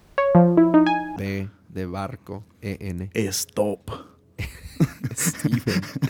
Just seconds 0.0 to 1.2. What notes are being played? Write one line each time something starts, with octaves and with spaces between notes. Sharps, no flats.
C#5
F3
E4
D#4
G#5